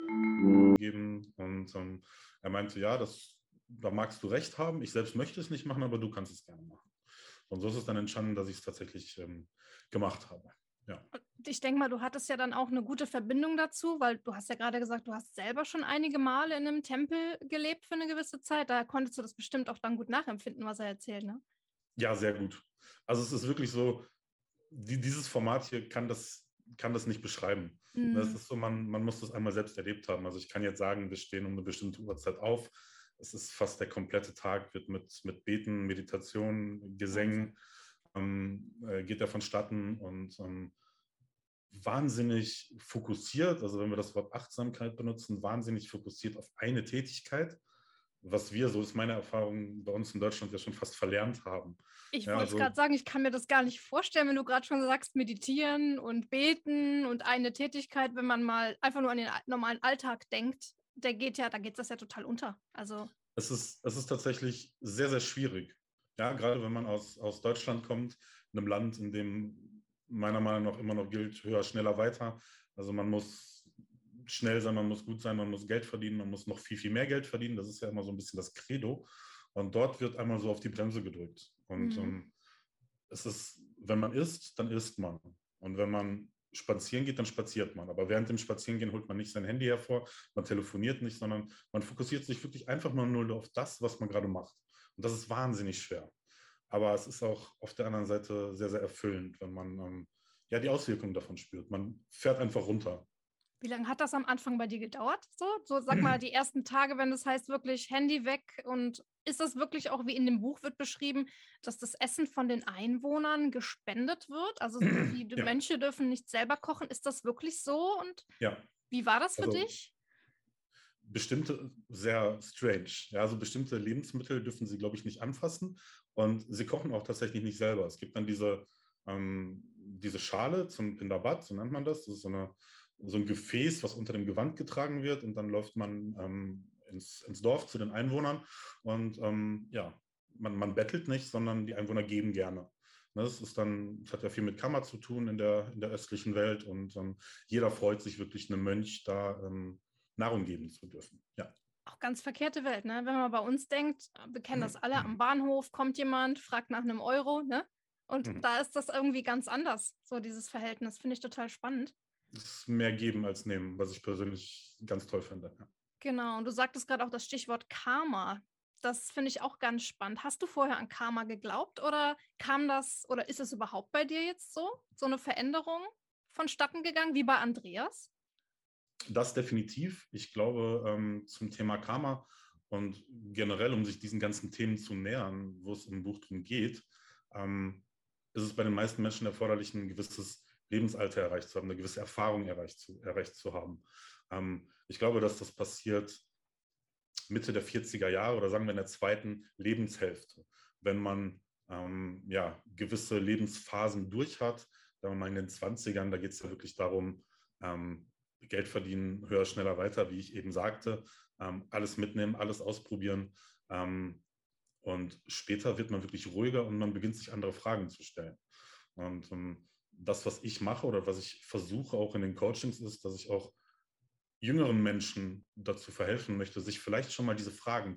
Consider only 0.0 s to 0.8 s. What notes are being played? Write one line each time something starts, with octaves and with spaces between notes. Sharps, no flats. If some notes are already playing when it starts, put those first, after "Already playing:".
Already playing: E4
A3
A3
G2 A3
A3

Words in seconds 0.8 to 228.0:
geben. Und ähm, er meinte, ja, das, da magst du recht haben. Ich selbst möchte es nicht machen, aber du kannst es gerne machen. Und so ist es dann entstanden, dass ich es tatsächlich ähm, gemacht habe. Ja. Ich denke mal, du hattest ja dann auch eine gute Verbindung dazu, weil du hast ja gerade gesagt, du hast selber schon einige Male in einem Tempel gelebt für eine gewisse Zeit. Da konntest du das bestimmt auch dann gut nachempfinden, was er erzählt, ne? Ja, sehr gut. Also es ist wirklich so, die, dieses Format hier kann das, kann das nicht beschreiben. Mhm. Das ist so, man, man muss das einmal selbst erlebt haben. Also ich kann jetzt sagen, wir stehen um eine bestimmte Uhrzeit auf. Es ist fast der komplette Tag, wird mit, mit Beten, Meditation, Gesängen, ähm, äh, geht er vonstatten und ähm, wahnsinnig fokussiert, also wenn wir das Wort Achtsamkeit benutzen, wahnsinnig fokussiert auf eine Tätigkeit was wir, so ist meine Erfahrung, bei uns in Deutschland ja schon fast verlernt haben. Ich ja, wollte also, gerade sagen, ich kann mir das gar nicht vorstellen, wenn du gerade schon sagst, meditieren und beten und eine Tätigkeit, wenn man mal einfach nur an den normalen Alltag denkt, der geht ja, da geht das ja total unter. Also es ist, es ist tatsächlich sehr, sehr schwierig. Ja, gerade wenn man aus, aus Deutschland kommt, einem Land, in dem meiner Meinung nach immer noch gilt, höher, schneller, weiter. Also man muss schnell sein, man muss gut sein, man muss Geld verdienen, man muss noch viel, viel mehr Geld verdienen. Das ist ja immer so ein bisschen das Credo. Und dort wird einmal so auf die Bremse gedrückt. Und mhm. ähm, es ist, wenn man isst, dann isst man. Und wenn man spazieren geht, dann spaziert man. Aber während dem Spazierengehen holt man nicht sein Handy hervor, man telefoniert nicht, sondern man fokussiert sich wirklich einfach mal nur auf das, was man gerade macht. Und das ist wahnsinnig schwer. Aber es ist auch auf der anderen Seite sehr, sehr erfüllend, wenn man ähm, ja die Auswirkungen davon spürt. Man fährt einfach runter. Wie lange hat das am Anfang bei dir gedauert? So, so sag mal, die ersten Tage, wenn das heißt wirklich Handy weg und ist das wirklich auch, wie in dem Buch wird beschrieben, dass das Essen von den Einwohnern gespendet wird? Also die ja. Mönche dürfen nicht selber kochen. Ist das wirklich so? Und ja. wie war das für also, dich? Bestimmte, sehr strange. Ja, also bestimmte Lebensmittel dürfen sie, glaube ich, nicht anfassen. Und sie kochen auch tatsächlich nicht selber. Es gibt dann diese, ähm, diese Schale zum Pindabat, so nennt man das. Das ist so eine so ein Gefäß, was unter dem Gewand getragen wird und dann läuft man ähm, ins, ins, Dorf zu den Einwohnern und ähm, ja, man, man bettelt nicht, sondern die Einwohner geben gerne. Ne, das ist dann, das hat ja viel mit Kammer zu tun in der, in der östlichen Welt und ähm, jeder freut sich wirklich, einem Mönch da ähm, Nahrung geben zu dürfen. Ja. Auch ganz verkehrte Welt, ne? Wenn man bei uns denkt, wir kennen das alle, am Bahnhof kommt jemand, fragt nach einem Euro, ne? Und mhm. da ist das irgendwie ganz anders, so dieses Verhältnis. Finde ich total spannend es mehr geben als nehmen, was ich persönlich ganz toll finde. Ja. Genau, und du sagtest gerade auch das Stichwort Karma. Das finde ich auch ganz spannend. Hast du vorher an Karma geglaubt oder kam das oder ist es überhaupt bei dir jetzt so? So eine Veränderung vonstatten gegangen wie bei Andreas? Das definitiv. Ich glaube, ähm, zum Thema Karma und generell, um sich diesen ganzen Themen zu nähern, wo es im Buch drum geht, ähm, ist es bei den meisten Menschen erforderlich, ein gewisses Lebensalter erreicht zu haben, eine gewisse Erfahrung erreicht zu, erreicht zu haben. Ähm, ich glaube, dass das passiert Mitte der 40er Jahre oder sagen wir in der zweiten Lebenshälfte, wenn man ähm, ja, gewisse Lebensphasen durch hat. Sagen wir mal in den 20ern, da geht es ja wirklich darum, ähm, Geld verdienen, höher, schneller, weiter, wie ich eben sagte, ähm, alles mitnehmen, alles ausprobieren. Ähm, und später wird man wirklich ruhiger und man beginnt sich andere Fragen zu stellen. Und ähm, das, was ich mache oder was ich versuche auch in den Coachings ist, dass ich auch jüngeren Menschen dazu verhelfen möchte, sich vielleicht schon mal diese Fragen